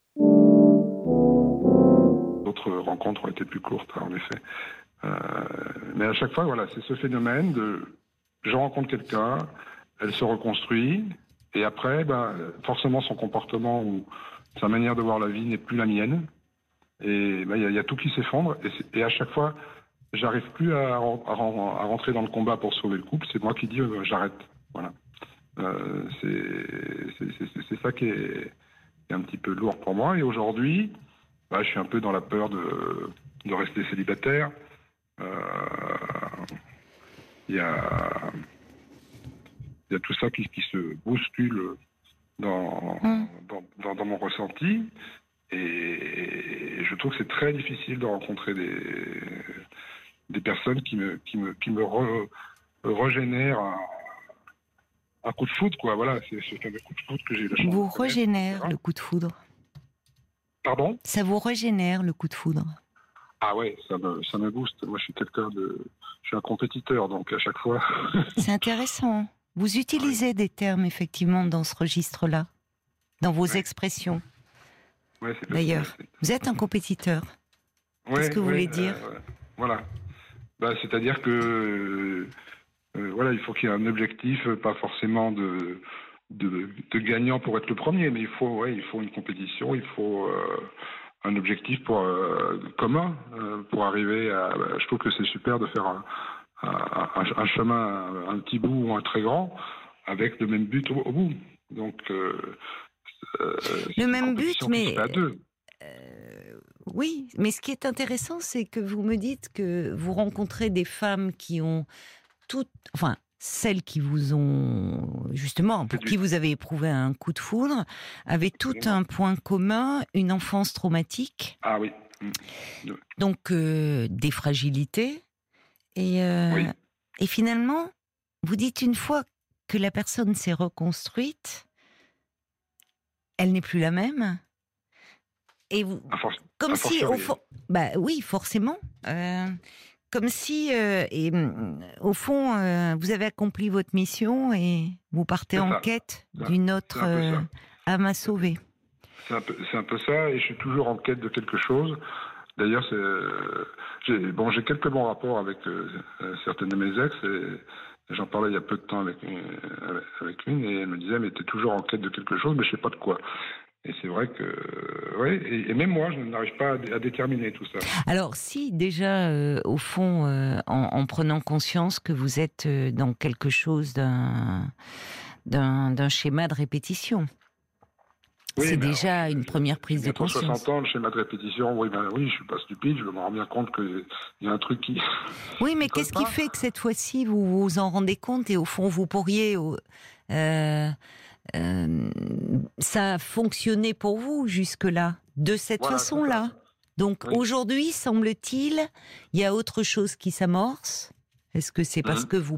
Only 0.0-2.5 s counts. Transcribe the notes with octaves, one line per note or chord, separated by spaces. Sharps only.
D#3 G3 A3 D4
C#2 E3 B3
D#2 A#2 F#3 A3 B3 C4